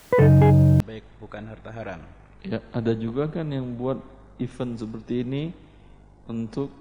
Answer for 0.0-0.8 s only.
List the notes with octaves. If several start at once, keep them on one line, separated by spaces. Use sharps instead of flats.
B4
F#2 C#3 D#4 A4
G#4